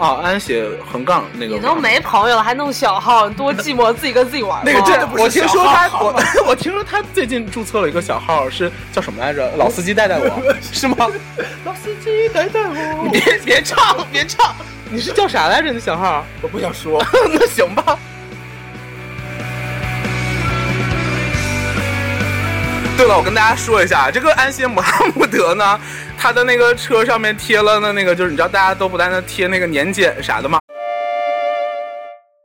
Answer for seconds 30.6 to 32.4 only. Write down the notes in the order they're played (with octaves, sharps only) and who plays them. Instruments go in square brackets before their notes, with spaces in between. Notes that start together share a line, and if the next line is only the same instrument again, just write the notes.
[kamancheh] D5 F5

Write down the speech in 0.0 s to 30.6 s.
啊，安写横杠那个。你都没朋友了，还弄小号，多寂寞，自己跟自己玩吧。那个真的不是我听说他，我 我听说他最近注册了一个小号，是叫什么来着？老司机带带我， 是吗？老司机带带我， 你别别唱，别唱，你是叫啥来着？你小号？我不想说。那行吧。对了，我跟大家说一下，这个安歇姆哈姆德呢，他的那个车上面贴了的那个，就是你知道大家都不在那贴那个年检啥的吗？